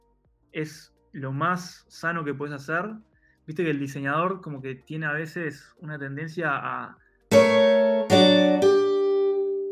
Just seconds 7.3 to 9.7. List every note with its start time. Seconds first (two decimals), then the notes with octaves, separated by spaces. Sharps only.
7.31 A3 A#4 C#5
8.10 F#3 D4 F#4 D5
8.62 G4